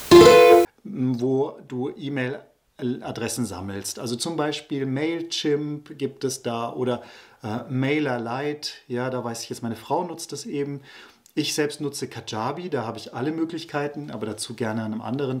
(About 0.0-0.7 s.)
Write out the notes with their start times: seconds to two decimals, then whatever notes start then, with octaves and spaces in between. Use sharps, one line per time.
0.11 F4
0.16 F5
0.21 A4
0.25 B4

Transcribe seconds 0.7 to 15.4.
wo du E-Mail Adressen sammelst. Also zum Beispiel Mailchimp gibt es da oder äh, MailerLite. Ja, da weiß ich jetzt, meine Frau nutzt das eben. Ich selbst nutze Kajabi, da habe ich alle Möglichkeiten, aber dazu gerne an einem anderen